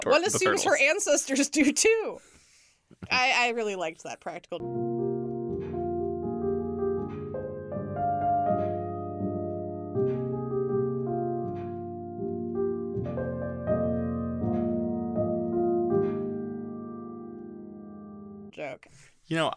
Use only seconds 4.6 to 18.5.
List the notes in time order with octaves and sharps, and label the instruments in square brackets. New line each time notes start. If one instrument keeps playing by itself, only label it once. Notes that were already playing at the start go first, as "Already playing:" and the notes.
Already playing: [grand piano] C3 G3 A#3 F4 A#4
C3 G3 A#3 F4
G4
F4
F2 D3 G3 A#3 G4
F4
G4
F2 D3 G3 A#3 G#4
G4
G#4
G4
G2 D3 G#3 G#4
C5
G2 D3 G#3 D5
F5
F5
G2 F3 G#3 D#5
G2 F3 G#3
C3 G3 A#3 G4
G#4
G#4
G4
C3 G3 A#3 G4
F4
G2 F3 A#3
G2 F3 A#3 G4
G4
F2 C3 G3 A#3
D5
C5
D5
F2 C3 G3 A#3 D#5
G#2 F3 A#3
G#2 F3 A#3 D#5
F4
G#2 D#3 G3 A#3 G4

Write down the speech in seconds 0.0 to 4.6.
tor- one assumes her ancestors do too. I, I really liked that practical